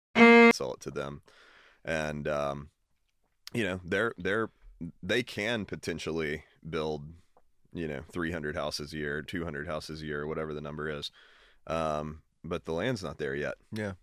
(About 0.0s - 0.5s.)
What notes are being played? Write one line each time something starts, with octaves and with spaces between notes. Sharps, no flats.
A#3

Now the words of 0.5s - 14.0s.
sell it to them. And um, you know, they're they're they can potentially build, you know, 300 houses a year, 200 houses a year, whatever the number is. Um, but the land's not there yet Yeah.